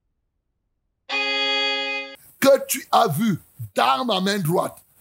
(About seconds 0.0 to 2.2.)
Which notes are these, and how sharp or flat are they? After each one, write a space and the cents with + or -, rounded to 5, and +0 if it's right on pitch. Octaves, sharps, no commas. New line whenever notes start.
C#4 -30 G#4 +0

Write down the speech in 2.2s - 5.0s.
que tu as vu dans ma main droite.